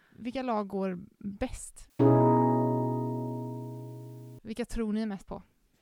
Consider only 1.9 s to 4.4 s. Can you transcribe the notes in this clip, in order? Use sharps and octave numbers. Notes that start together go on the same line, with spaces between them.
B2 C#4 D#4 E4 G#4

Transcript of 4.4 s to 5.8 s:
Vilka tror ni mest på?